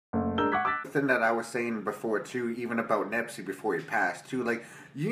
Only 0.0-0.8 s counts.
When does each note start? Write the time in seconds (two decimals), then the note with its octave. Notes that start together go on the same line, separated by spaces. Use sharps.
0.13 F#1 A3
0.38 G#3 D4 A#4 E6 G6 G7
0.52 F#5 C#6 D6 F#6 G#6 B6
0.65 D6 E6 F#6 A6 B6